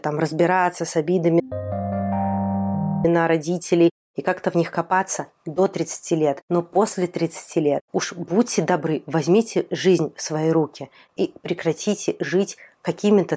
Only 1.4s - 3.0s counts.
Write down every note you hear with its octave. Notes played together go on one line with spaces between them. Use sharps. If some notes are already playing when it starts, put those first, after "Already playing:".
Already playing: C4
G2 C5 D#5
G3 D5 F5
G3 D5 F5
G2 G5 A#5
G3
G3
D#3